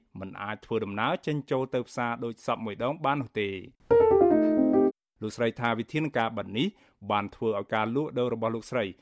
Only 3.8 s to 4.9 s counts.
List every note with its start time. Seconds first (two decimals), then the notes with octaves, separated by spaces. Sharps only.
3.91 A#4
4.00 A4
4.11 G4
4.21 F4
4.30 A3 D#4
4.57 C4
4.73 G4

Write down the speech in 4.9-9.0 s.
លោកស្រីថាវិធានការបិទនេះបានធ្វើឲ្យការលក់ដូររបស់លោកស្រី